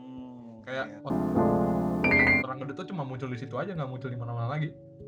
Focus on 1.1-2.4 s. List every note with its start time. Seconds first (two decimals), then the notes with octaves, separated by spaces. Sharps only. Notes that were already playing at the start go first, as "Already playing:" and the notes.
Already playing: D2 C3 F3 G#3 D4
1.35 D2 C3 F3 G#3 D4
2.03 E2 C3 G#3 D4 D7
2.11 C7
2.19 B6
2.27 C7